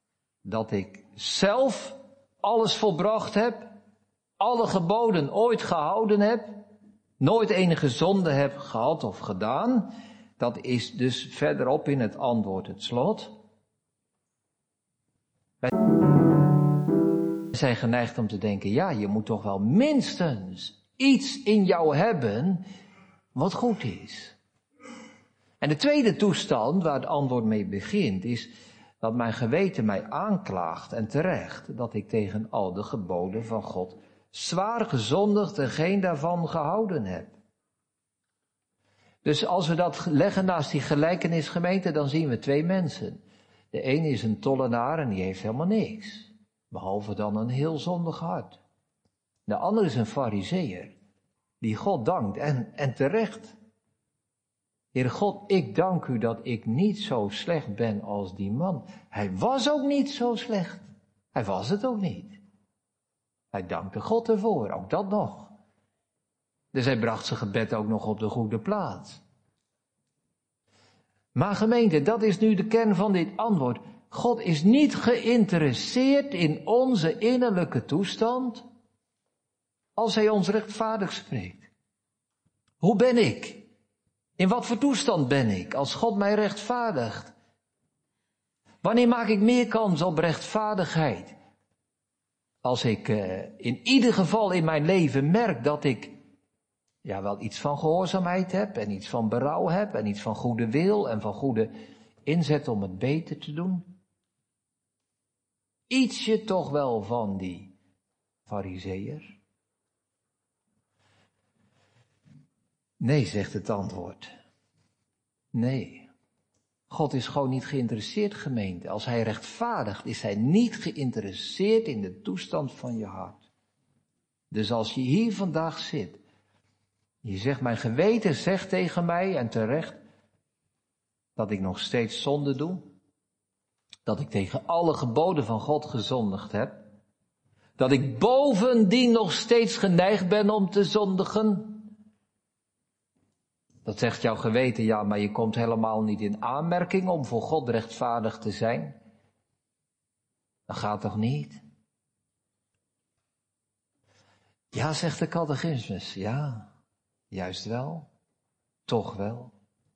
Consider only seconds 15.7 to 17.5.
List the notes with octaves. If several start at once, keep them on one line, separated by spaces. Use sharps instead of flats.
F#3 A3
E3 G3
D3 F#3
C#3 E3
D3 F#3
E3 G3